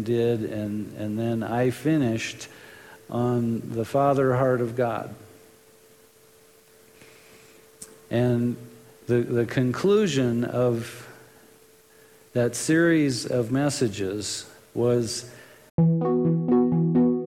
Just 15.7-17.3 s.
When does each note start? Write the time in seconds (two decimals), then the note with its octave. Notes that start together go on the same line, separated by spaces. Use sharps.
15.78 E3
16.01 B3 F#4
16.25 E3
16.48 B3 F#4
16.72 E3
16.95 B3 F#4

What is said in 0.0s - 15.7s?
did, and, and then I finished on the Father heart of God. And the, the conclusion of that series of messages was